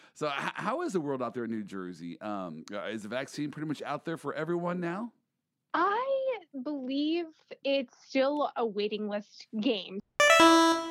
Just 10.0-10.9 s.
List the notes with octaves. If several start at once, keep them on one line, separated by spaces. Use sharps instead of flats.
D5
E5
E4